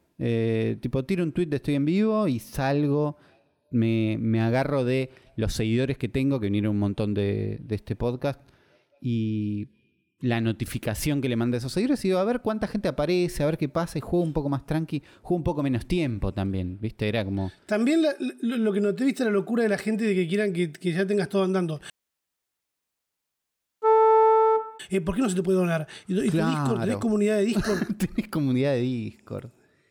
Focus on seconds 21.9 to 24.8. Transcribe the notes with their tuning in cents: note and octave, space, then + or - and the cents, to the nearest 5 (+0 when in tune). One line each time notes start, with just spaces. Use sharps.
A4 +10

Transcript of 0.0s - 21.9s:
eh, tipo tiro un tweet de estoy en vivo y salgo, me, me agarro de los seguidores que tengo, que vinieron un montón de, de este podcast, y la notificación que le mandé a esos seguidores y digo, a ver cuánta gente aparece, a ver qué pasa, y juego un poco más tranqui, juego un poco menos tiempo también, ¿viste? Era como... También la- lo, lo que noté, viste, la locura de la gente de que quieran que, que ya tengas todo andando.